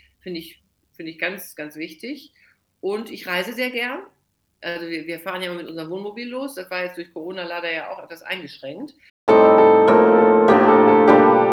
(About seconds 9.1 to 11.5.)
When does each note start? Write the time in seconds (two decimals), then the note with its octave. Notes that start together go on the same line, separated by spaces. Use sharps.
9.28 A2 G3 C4 D#4 A4
9.58 A4
9.88 A2 F3 A#3 A#4
10.18 A4
10.48 A2 F3 A#3 D4 G4
10.68 A4
10.88 A4
11.07 A#2 G3 D4 G4